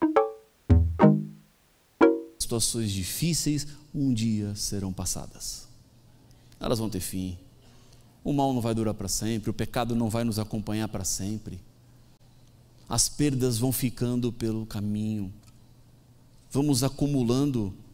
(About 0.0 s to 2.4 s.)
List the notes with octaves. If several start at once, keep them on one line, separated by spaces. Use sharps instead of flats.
D#4 E4
A4 C#5 G5 G#5 C#6 D6
E2 G#2
D#3 G#3 C4 D#4 F#4 G#4
C#4 E4 F#4 A#4 C#5 B5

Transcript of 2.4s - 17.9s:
situações difíceis um dia serão passadas. Elas vão ter fim. O mal não vai durar para sempre, o pecado não vai nos acompanhar para sempre. As perdas vão ficando pelo caminho. Vamos acumulando